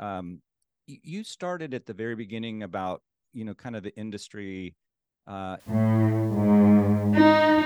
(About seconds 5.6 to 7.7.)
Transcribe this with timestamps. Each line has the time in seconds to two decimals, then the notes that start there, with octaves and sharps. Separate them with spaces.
5.71 A2
6.31 G#2
7.15 D#4